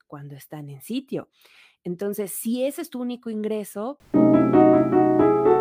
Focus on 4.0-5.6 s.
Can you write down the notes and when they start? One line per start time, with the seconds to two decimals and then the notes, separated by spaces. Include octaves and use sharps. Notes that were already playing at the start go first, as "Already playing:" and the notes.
4.14 C3 F#3 A3 C#4 D#4
4.34 E4
4.53 D#4 F#4
4.73 E4
4.92 D#4 F#4
5.19 E4 G#4
5.45 F#4 A4